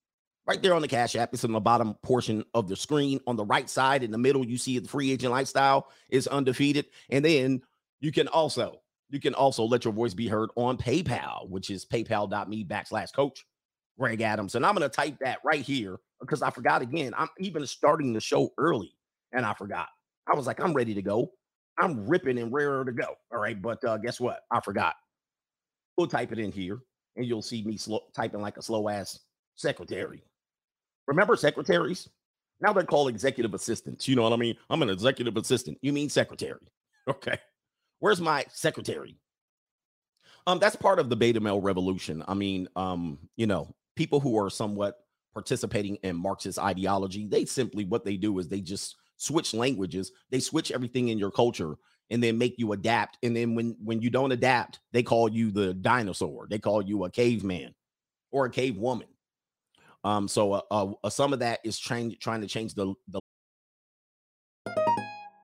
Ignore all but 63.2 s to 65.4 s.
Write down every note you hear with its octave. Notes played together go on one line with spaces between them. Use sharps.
F5
D#5
A#5
G#5